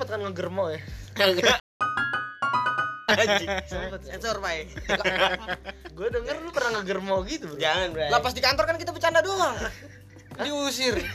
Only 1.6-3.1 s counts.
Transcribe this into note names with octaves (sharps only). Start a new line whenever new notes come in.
D#6 F#6
F6 G#6
D#6 F#6
C#6 F6
B5 D#6
D#6 F#6
D#6 F#6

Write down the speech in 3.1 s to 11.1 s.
anjing. Sempet? Sensor Pai gue denger lu pernah ngegermo gitu bro Jangan Bray. Lah pas di kantor kan kita bercanda doang. Diusir.